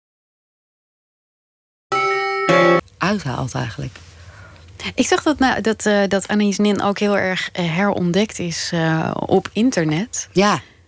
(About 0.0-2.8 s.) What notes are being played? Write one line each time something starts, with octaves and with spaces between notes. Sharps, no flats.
G4 E6 C#7
A#6
F3 C#4 G4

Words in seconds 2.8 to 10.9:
uithaalt eigenlijk. Ik zag dat, nou, dat, uh, dat Nin ook heel erg uh, herontdekt is uh, op internet. Ja,